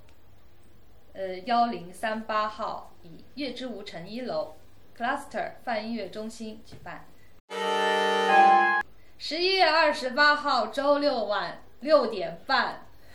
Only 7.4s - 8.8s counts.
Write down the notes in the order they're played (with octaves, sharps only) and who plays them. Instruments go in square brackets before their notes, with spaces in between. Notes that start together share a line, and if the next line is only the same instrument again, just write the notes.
[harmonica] G3 D4 A4 [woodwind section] A#4 D#5
[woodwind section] G#3 F4 C6 [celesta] G5 [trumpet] G#5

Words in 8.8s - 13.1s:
十一月二十八号周六晚六点半，